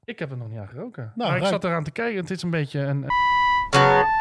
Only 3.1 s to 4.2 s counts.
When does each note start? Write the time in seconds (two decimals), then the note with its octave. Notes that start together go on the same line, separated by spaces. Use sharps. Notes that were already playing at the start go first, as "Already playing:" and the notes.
Already playing: B5
3.73 C#3 F#3 B3 A5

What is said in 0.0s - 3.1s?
Ik heb er nog niet aan geroken. Nou, maar ik ruik. zat eraan te kijken. Het is een beetje een...